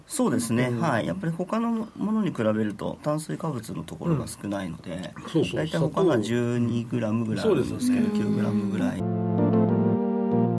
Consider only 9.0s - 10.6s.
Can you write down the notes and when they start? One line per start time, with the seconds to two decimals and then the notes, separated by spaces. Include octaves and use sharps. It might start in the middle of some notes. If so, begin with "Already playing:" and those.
Already playing: A2 F3
9.38 A#3 D4
9.53 A3 C4
9.69 G3 A#3
10.32 A#2 F3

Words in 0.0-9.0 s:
そうですね、うん、はい。やっぱり他のものに比べると炭水化物のところが少ないので、うん、そうそう。大体他が12グラムぐらいあるんですけど、ね、9グラムぐらい。